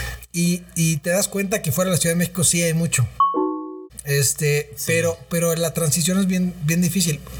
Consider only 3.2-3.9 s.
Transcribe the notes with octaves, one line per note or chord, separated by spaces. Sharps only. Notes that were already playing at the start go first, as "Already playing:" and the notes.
Already playing: C#6
D#4 F#4 B4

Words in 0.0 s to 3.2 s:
y, y te das cuenta que fuera de la Ciudad de México sí hay mucho.